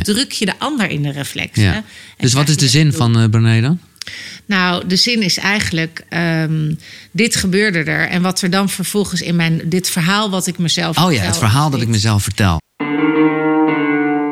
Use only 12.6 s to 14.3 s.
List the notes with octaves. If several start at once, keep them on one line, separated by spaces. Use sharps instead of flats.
D3
D#3
D#3
D3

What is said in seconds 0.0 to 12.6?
druk je de ander in de reflex. Ja. Dus wat is de zin van Brené dan? Nou, de zin is eigenlijk: ehm, dit gebeurde er. En wat er dan vervolgens in mijn. dit verhaal wat ik mezelf. Oh ja, het verhaal dat ik mezelf vertel.